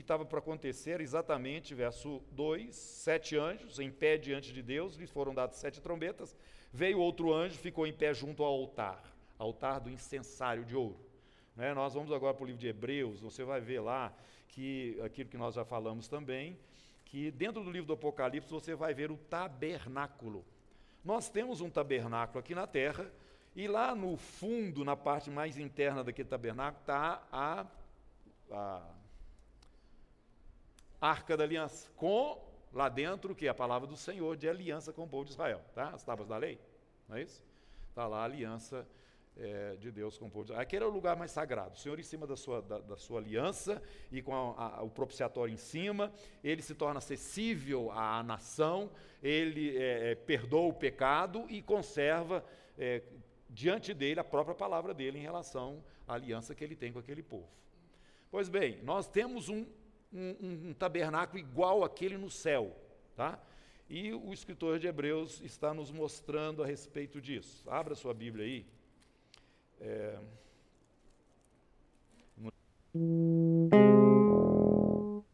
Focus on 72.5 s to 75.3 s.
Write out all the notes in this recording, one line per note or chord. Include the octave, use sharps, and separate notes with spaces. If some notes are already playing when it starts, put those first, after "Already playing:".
E3
C3 G#3
E1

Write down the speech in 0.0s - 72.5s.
estava para acontecer exatamente, verso 2, sete anjos em pé diante de Deus, lhes foram dadas sete trombetas, veio outro anjo, ficou em pé junto ao altar, altar do incensário de ouro. Né? Nós vamos agora para o livro de Hebreus, você vai ver lá que aquilo que nós já falamos também, que dentro do livro do Apocalipse você vai ver o tabernáculo. Nós temos um tabernáculo aqui na terra, e lá no fundo, na parte mais interna daquele tabernáculo, está a a Arca da Aliança, com lá dentro que é a palavra do Senhor de aliança com o povo de Israel, tá? As tábuas da lei, não é isso? Está lá a aliança é, de Deus com o povo de Israel. Aquele é o lugar mais sagrado. O Senhor em cima da sua, da, da sua aliança e com a, a, o propiciatório em cima, ele se torna acessível à nação, ele é, é, perdoa o pecado e conserva é, diante dele a própria palavra dele em relação à aliança que ele tem com aquele povo. Pois bem, nós temos um, um, um tabernáculo igual aquele no céu, tá? E o escritor de Hebreus está nos mostrando a respeito disso. Abra sua Bíblia aí. É, no